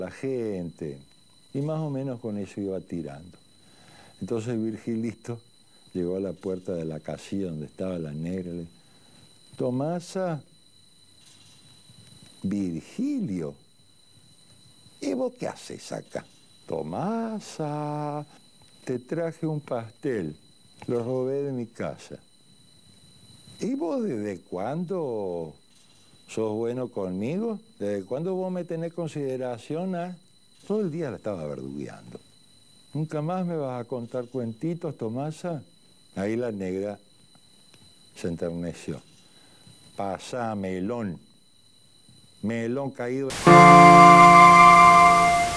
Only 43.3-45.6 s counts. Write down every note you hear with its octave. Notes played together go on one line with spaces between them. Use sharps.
D3 F3 F5 C6 D6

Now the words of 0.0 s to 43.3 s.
la gente y más o menos con eso iba tirando. Entonces Virgilito llegó a la puerta de la casilla donde estaba la negra Tomasa, Virgilio, ¿y vos qué haces acá? Tomasa, te traje un pastel, lo robé de mi casa. ¿Y vos desde cuándo sos bueno conmigo? ¿Desde cuándo vos me tenés consideración? ah? Todo el día la estaba verdugueando. ¿Nunca más me vas a contar cuentitos, Tomasa? Ahí la negra se enterneció. Pasá, melón. Melón caído